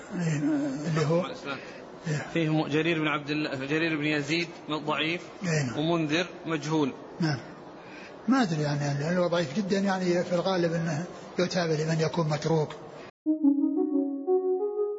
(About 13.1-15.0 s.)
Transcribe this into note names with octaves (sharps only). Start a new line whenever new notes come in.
D#4
C#4
D#4
F#4
C#4
F#4
G#4
G#4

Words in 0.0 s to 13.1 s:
إيه اللي هو؟ إيه. فيه جرير بن عبد الله جرير بن يزيد ضعيف إيه نعم. ومنذر مجهول. نعم. ما أدري يعني هو ضعيف جدا يعني في الغالب إنه يتابع لمن يكون متروك.